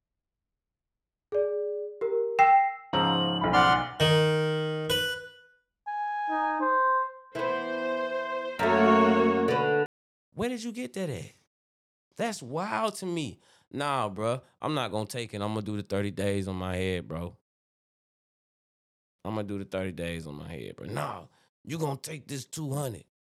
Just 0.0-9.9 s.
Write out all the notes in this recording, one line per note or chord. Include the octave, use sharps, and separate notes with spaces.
G#4 D5
G4 A#4
G5 E6 A#6 C7
G#2 C#3 F3 A#5 E6 F#7
B1 B5
D5 F#5 C6 F6
D#3
B4
G#5
D#4
C5
E3 B3 C5
F#2 A3 A#3 F#4 C#5
D3 B4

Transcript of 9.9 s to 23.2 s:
Where did you get that at? That's wild to me. Nah, bro. I'm not gonna take it. I'm gonna do the 30 days on my head, bro. I'm gonna do the 30 days on my head, bro. Nah, you gonna take this 200.